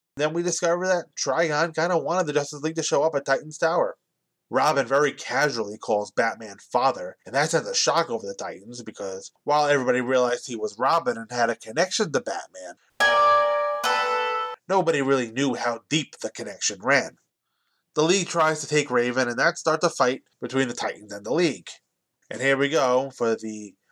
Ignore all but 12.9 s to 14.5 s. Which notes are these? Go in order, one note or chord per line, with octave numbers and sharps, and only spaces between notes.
A#4 D5 G#5
A4 B4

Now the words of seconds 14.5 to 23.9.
nobody really knew how deep the connection ran. The League tries to take Raven, and that starts a fight between the Titans and the League. And here we go for the